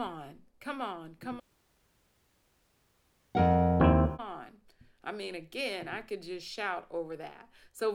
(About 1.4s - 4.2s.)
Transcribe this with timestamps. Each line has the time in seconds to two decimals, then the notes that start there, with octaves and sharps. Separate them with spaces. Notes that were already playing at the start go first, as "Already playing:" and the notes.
3.35 F2 A#4 F#5
3.80 D#2 C4 E4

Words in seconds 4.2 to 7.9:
on. I mean, again, I could just shout over that. So,